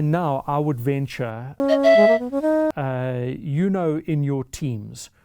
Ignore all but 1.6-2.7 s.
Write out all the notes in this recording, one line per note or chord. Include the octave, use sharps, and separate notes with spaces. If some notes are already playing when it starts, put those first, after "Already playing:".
Already playing: C#4
D#5
E5
G#3
A#3
B3
C#4
D#4